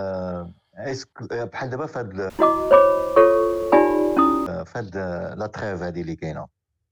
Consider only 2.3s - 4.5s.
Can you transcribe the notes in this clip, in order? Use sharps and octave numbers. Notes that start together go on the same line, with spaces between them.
E4 F#4 D#5 D6
C5 C#5 B5 D6
F4 A4 C#5 C#6
D#4 F4 G4 D5 G#5 B5
C#4 E4 D#6